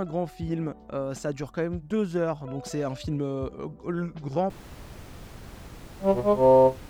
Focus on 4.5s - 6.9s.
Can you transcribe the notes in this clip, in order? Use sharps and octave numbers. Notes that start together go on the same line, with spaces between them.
G3
B2
G#3
C3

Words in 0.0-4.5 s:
grand film, euh, ça dure quand même deux heures, donc c'est un film euh, grand